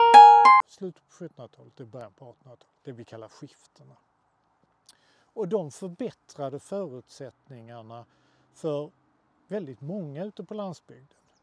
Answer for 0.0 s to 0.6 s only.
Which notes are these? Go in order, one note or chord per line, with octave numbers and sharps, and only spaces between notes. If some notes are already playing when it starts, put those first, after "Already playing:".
Already playing: A#4
G#5
C6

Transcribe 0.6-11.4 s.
slutet på 1700-talet och början på 1800-talet, det vi kallar skiftena. Och de förbättrade förutsättningarna för väldigt många ute på landsbygden.